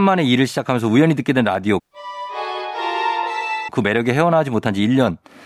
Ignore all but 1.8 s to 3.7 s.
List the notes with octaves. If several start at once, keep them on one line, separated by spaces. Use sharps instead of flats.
D5 B5
F#4 G#4 A4 D#5 G#5
F4 G4 A#4 A5 A#5
A5 E6 B6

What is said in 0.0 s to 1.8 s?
만에 일을 시작하면서 우연히 듣게 된 라디오